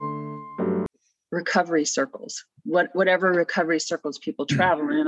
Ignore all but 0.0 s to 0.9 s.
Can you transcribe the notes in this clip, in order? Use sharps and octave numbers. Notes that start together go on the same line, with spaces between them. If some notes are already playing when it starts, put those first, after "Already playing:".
Already playing: D3 A3 C6
G2 F#3 A3